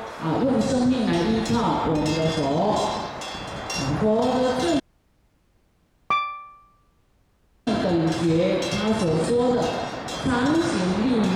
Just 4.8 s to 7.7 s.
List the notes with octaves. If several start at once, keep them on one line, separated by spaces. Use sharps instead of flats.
D6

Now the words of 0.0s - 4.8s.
啊，用生命来依靠我们的佛，啊佛的正